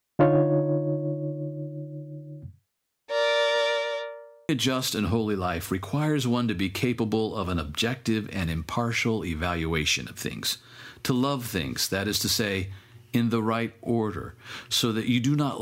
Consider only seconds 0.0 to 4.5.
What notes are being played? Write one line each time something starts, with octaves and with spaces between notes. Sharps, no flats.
D3 D#4 F4 C#5
A#4 D5